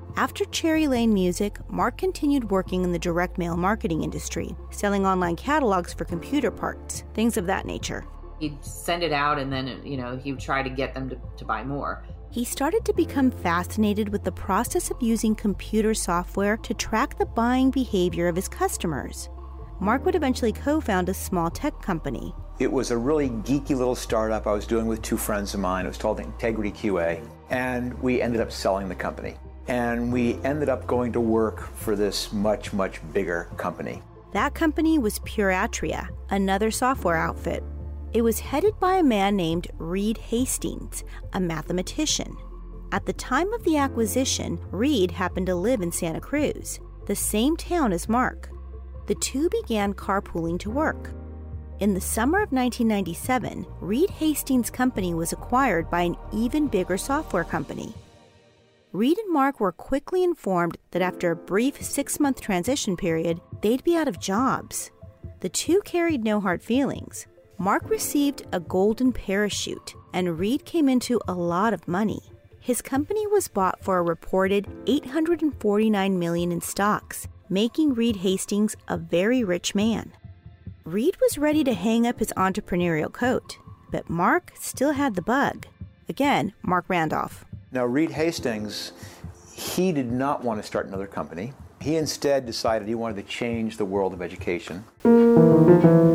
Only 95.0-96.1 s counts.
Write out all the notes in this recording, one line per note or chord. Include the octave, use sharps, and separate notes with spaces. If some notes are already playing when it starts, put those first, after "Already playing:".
A#3
E3
D#3
F3
E3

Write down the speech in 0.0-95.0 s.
After Cherry Lane Music, Mark continued working in the direct mail marketing industry, selling online catalogs for computer parts, things of that nature. He'd send it out and then, you know, he would try to get them to, to buy more. He started to become fascinated with the process of using computer software to track the buying behavior of his customers. Mark would eventually co found a small tech company. It was a really geeky little startup I was doing with two friends of mine. It was called Integrity QA. And we ended up selling the company. And we ended up going to work for this much, much bigger company. That company was Pure Atria, another software outfit. It was headed by a man named Reed Hastings, a mathematician. At the time of the acquisition, Reed happened to live in Santa Cruz, the same town as Mark. The two began carpooling to work. In the summer of 1997, Reed Hastings' company was acquired by an even bigger software company. Reed and Mark were quickly informed that after a brief six month transition period, they'd be out of jobs. The two carried no hard feelings. Mark received a golden parachute, and Reed came into a lot of money. His company was bought for a reported 849 million in stocks, making Reed Hastings a very rich man. Reed was ready to hang up his entrepreneurial coat, but Mark still had the bug. Again, Mark Randolph. Now, Reed Hastings, he did not want to start another company. He instead decided he wanted to change the world of education.